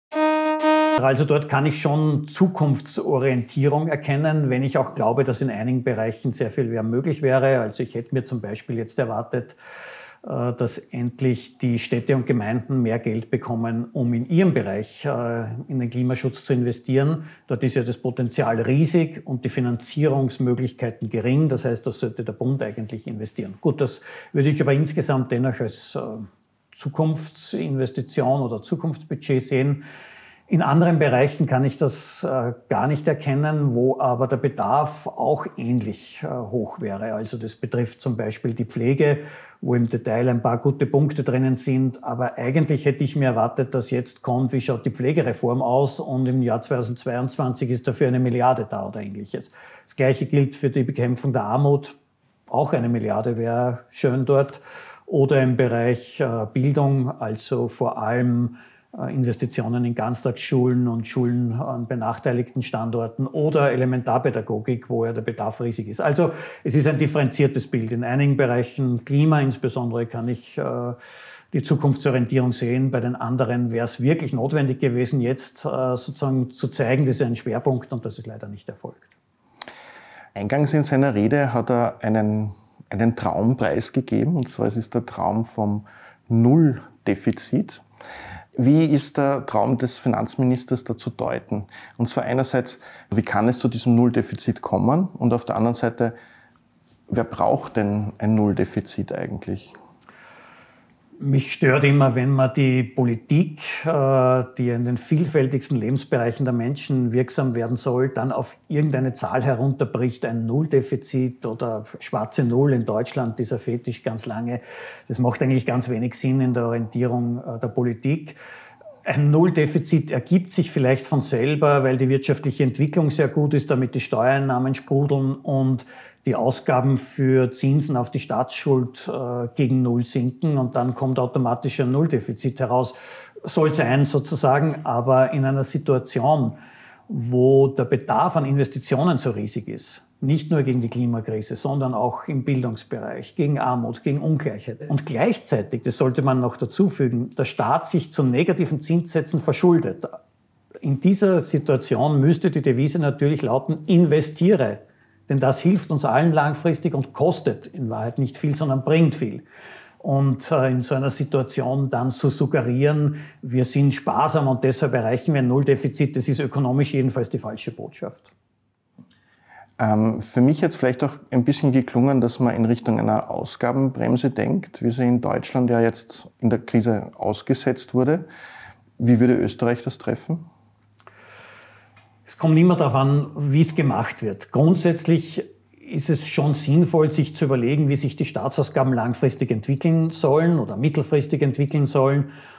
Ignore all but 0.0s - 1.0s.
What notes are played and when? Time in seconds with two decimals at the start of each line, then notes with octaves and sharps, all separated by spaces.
0.14 D#4
0.62 D#4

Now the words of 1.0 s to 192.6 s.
Also dort kann ich schon Zukunftsorientierung erkennen, wenn ich auch glaube, dass in einigen Bereichen sehr viel mehr möglich wäre. Also ich hätte mir zum Beispiel jetzt erwartet, äh, dass endlich die Städte und Gemeinden mehr Geld bekommen, um in ihrem Bereich äh, in den Klimaschutz zu investieren. Dort ist ja das Potenzial riesig und die Finanzierungsmöglichkeiten gering. Das heißt, das sollte der Bund eigentlich investieren. Gut, das würde ich aber insgesamt dennoch als Zukunftsinvestition oder Zukunftsbudget sehen. In anderen Bereichen kann ich das äh, gar nicht erkennen, wo aber der Bedarf auch ähnlich äh, hoch wäre. Also das betrifft zum Beispiel die Pflege, wo im Detail ein paar gute Punkte drinnen sind. Aber eigentlich hätte ich mir erwartet, dass jetzt kommt, wie schaut die Pflegereform aus und im Jahr 2022 ist dafür eine Milliarde da oder ähnliches. Das Gleiche gilt für die Bekämpfung der Armut. Auch eine Milliarde wäre schön dort oder im Bereich äh, Bildung, also vor allem äh, Investitionen in Ganztagsschulen und Schulen an benachteiligten Standorten oder Elementarpädagogik, wo ja der Bedarf riesig ist. Also es ist ein differenziertes Bild. In einigen Bereichen Klima insbesondere kann ich äh, die Zukunftsorientierung sehen. Bei den anderen wäre es wirklich notwendig gewesen, jetzt sozusagen zu zeigen, das ist ein Schwerpunkt und das ist leider nicht erfolgt. Eingangs in seiner Rede hat er einen einen Traumpreis gegeben, und zwar es ist der Traum vom Nulldefizit. Wie ist der Traum des Finanzministers da zu deuten? Und zwar einerseits, wie kann es zu diesem Nulldefizit kommen? Und auf der anderen Seite, wer braucht denn ein Nulldefizit eigentlich? Mich stört immer, wenn man die Politik, äh, die in den vielfältigsten Lebensbereichen der Menschen wirksam werden soll, dann auf irgendeine Zahl herunterbricht, ein Nulldefizit oder schwarze Null in Deutschland, dieser Fetisch ganz lange. Das macht eigentlich ganz wenig Sinn in der Orientierung äh, der Politik. Ein Nulldefizit ergibt sich vielleicht von selber, weil die wirtschaftliche Entwicklung sehr gut ist, damit die Steuereinnahmen sprudeln und die Ausgaben für Zinsen auf die Staatsschuld äh, gegen Null sinken und dann kommt automatisch ein Nulldefizit heraus. Soll sein sozusagen, aber in einer Situation, wo der Bedarf an Investitionen so riesig ist, nicht nur gegen die Klimakrise, sondern auch im Bildungsbereich, gegen Armut, gegen Ungleichheit. Und gleichzeitig, das sollte man noch dazufügen, der Staat sich zu negativen Zinssätzen verschuldet. In dieser Situation müsste die Devise natürlich lauten, investiere denn das hilft uns allen langfristig und kostet in Wahrheit nicht viel, sondern bringt viel. Und äh, in so einer Situation dann zu suggerieren, wir sind sparsam und deshalb erreichen wir ein Nulldefizit, das ist ökonomisch jedenfalls die falsche Botschaft. Ähm, für mich jetzt vielleicht auch ein bisschen geklungen, dass man in Richtung einer Ausgabenbremse denkt, wie sie in Deutschland ja jetzt in der Krise ausgesetzt wurde. Wie würde Österreich das treffen? Es kommt immer darauf an, wie es gemacht wird. Grundsätzlich ist es schon sinnvoll, sich zu überlegen, wie sich die Staatsausgaben langfristig entwickeln sollen oder mittelfristig entwickeln sollen.